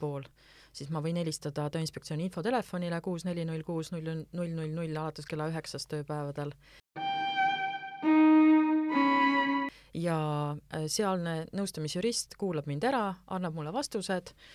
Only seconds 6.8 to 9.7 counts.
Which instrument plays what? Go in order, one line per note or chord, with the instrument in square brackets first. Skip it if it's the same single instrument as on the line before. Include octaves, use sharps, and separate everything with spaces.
[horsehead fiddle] G5
D#4
C#4 B5